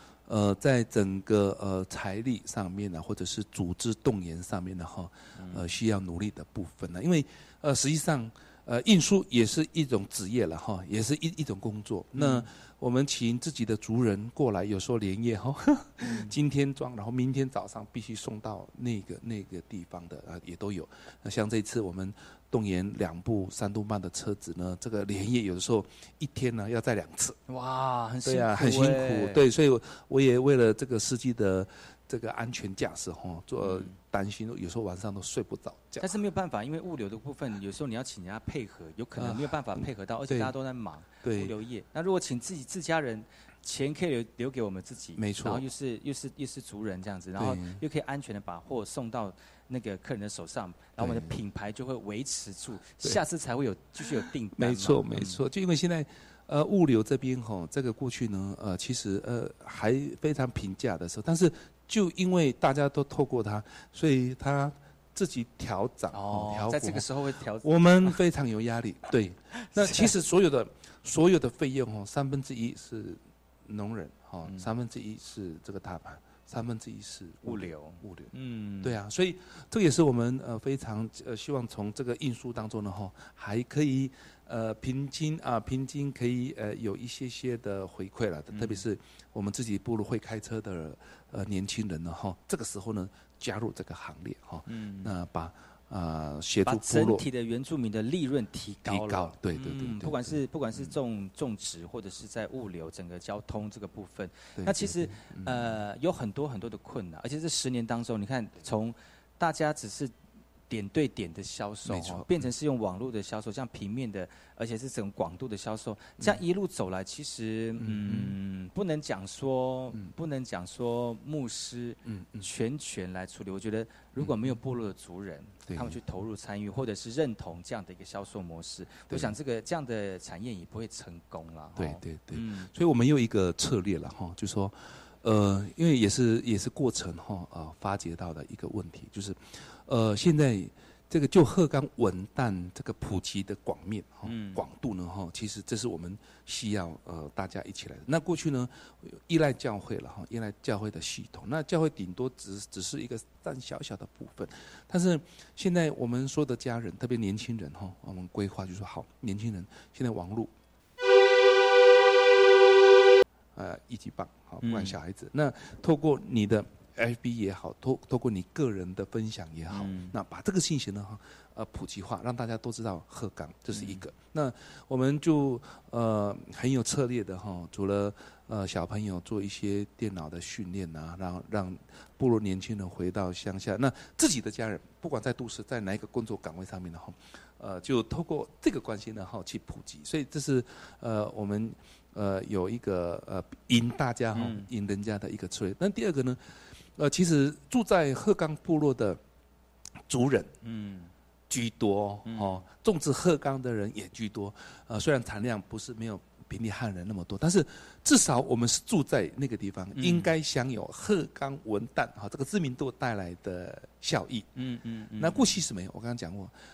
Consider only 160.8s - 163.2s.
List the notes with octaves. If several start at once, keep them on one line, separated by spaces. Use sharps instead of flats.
G4 B4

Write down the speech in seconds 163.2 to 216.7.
呃一级棒，好，不管嗯小孩子，那透过你的 FB 也好，透透过你个人的分享也好，嗯那把这个信息呢，哈，呃，普及化，让大家都知道鹤岗，这是一个。嗯那我们就呃很有策略的哈，除了呃小朋友做一些电脑的训练啊，让让部落年轻人回到乡下，那自己的家人，不管在都市，在哪一个工作岗位上面的哈，呃，就透过这个关系呢，哈，去普及。所以这是呃我们呃有一个呃引大家哈嗯，引人家的一个策略。那第二个呢，呃，其实住在鹤冈部落的族人嗯居多哦，种植鹤冈的人也居多。呃，虽然产量不是没有平地汉人那么多，但是至少我们是住在那个地方，嗯应该享有鹤冈文旦哈这个知名度带来的效益。嗯嗯嗯那过去是没有，我刚刚讲过，